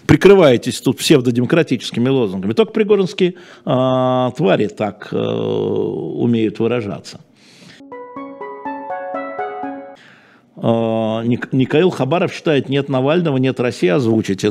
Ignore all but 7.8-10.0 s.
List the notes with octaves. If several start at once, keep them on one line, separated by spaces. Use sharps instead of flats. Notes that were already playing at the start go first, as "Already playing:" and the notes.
Already playing: C#4
B4 B5
C#4 C#6
G#4 B5
C#4 A5
C#5 F#5
C#4 E5
G#4 F#5
C#4 G#5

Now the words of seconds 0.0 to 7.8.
Прикрываетесь тут псевдодемократическими лозунгами. Только пригоринские э, твари так э, умеют выражаться.